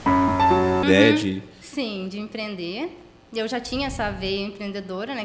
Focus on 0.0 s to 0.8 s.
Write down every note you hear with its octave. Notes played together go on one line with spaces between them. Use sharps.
F#2 B5
F#2
A5
F#3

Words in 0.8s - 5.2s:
ideia de Sim, de empreender. Eu já tinha essa veia empreendedora, né?